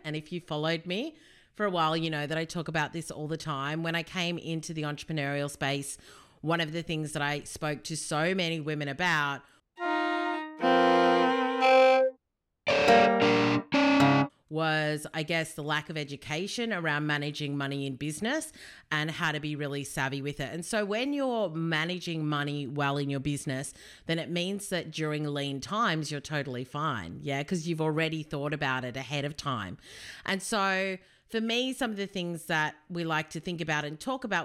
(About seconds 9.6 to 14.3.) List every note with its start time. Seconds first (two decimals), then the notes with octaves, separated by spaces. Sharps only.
9.80 D#4 F4 A#5
10.62 F3 C4 A#4 B4
11.62 C4 C5
12.68 A4 C#5 D5
12.88 G3 A#3
13.22 D4 A#4
13.74 C#4 D5
14.00 G#2 C#3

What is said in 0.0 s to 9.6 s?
And if you followed me for a while, you know that I talk about this all the time. When I came into the entrepreneurial space, one of the things that I spoke to so many women about